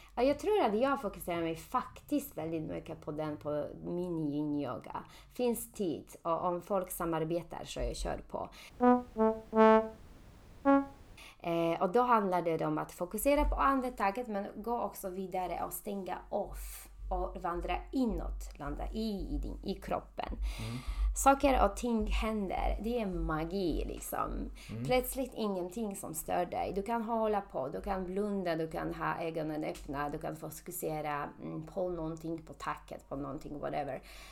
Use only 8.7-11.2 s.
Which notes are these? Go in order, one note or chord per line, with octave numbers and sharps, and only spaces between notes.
B3
A3
A3
C#4